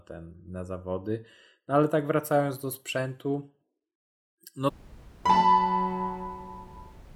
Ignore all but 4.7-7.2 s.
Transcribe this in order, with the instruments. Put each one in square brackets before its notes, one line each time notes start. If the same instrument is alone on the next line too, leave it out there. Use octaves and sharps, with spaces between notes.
[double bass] F#3 [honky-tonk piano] A5 B5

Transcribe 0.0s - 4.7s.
ten, na zawody. No ale tak wracając do sprzętu, no